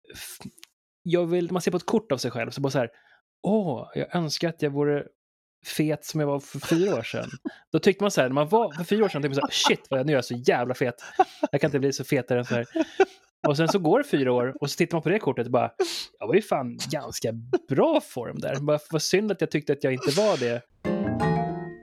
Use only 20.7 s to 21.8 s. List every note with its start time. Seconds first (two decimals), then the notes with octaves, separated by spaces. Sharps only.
20.85 F3 G3 G#3 F4 C5 D5
21.03 A#1 F2 A#3 D#4
21.20 D2 E3 F#3 A4 G#5 C6 D6 A#6
21.36 A#3 F5
21.49 F4